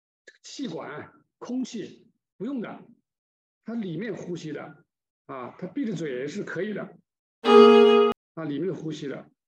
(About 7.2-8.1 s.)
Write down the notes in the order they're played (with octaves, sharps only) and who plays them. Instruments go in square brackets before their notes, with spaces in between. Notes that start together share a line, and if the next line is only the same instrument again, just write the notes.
[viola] A#3 G#4